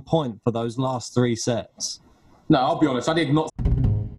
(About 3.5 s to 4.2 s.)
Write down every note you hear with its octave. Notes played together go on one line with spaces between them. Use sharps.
A#2
C#3
B2
C3
G#2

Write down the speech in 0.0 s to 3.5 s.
point for those last three sets. No, I'll be honest. I did not